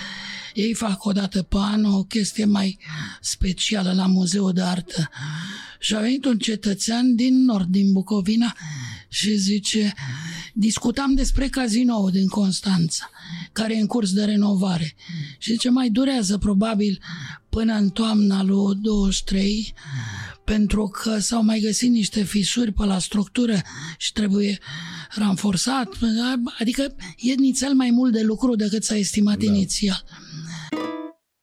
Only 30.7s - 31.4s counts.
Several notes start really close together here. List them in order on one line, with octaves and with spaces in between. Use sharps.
D#4 B4 D5 E4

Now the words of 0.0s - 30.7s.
Ei fac o dată pe an o chestie mai specială la Muzeul de Artă. Și a venit un cetățean din nord, din Bucovina, și zice, discutam despre cazinoul din Constanța, care e în curs de renovare. Și zice, mai durează probabil până în toamna lui 23, pentru că s-au mai găsit niște fisuri pe la structură și trebuie ranforsat. Adică e nițel mai mult de lucru decât s-a estimat da. inițial.